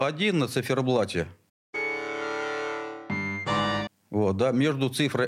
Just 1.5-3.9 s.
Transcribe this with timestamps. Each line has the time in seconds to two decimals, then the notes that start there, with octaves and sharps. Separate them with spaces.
1.74 A2 D3 G#4 C#7
2.20 F6
3.10 G2 C7
3.47 G1 G#2 E3 D5 A#5 C6